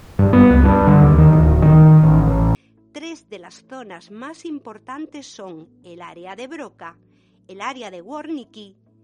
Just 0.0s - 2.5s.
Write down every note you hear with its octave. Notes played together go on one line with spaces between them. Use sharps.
G2
B3
C#2
G2
D3
D#2
D#3
D1
D#3
A1
A1